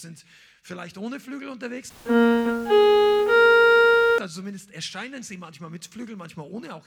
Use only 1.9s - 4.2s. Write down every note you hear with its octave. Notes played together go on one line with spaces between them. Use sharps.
A#3
G#4
A#4